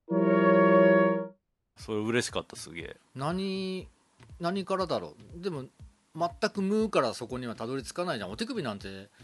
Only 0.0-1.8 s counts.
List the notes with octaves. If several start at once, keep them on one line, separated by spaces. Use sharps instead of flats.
F3 G3 E4 A#4 C#5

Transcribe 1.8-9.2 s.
それ嬉しかったすげえ。何何からだろう。でも全く無からそこにはたどり着かないじゃん。お手首なんて。